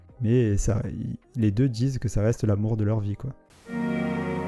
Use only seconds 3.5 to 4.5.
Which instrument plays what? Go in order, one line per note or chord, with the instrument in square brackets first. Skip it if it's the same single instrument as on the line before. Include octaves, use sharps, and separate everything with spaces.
[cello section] F2 D#3 F#3 A#3 A#4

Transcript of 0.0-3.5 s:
Mais ça, les deux disent que ça reste l'amour de leur vie, quoi.